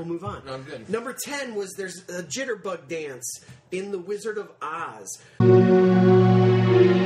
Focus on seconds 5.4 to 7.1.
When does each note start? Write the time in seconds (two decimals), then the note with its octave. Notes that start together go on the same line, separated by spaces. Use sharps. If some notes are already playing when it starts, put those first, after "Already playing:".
Already playing: A#2 F#3 F#4
6.63 F4